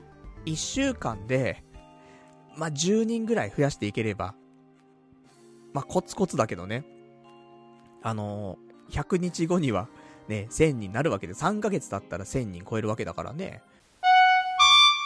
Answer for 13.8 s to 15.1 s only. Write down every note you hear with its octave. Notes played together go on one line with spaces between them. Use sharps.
F#5
C#6 D6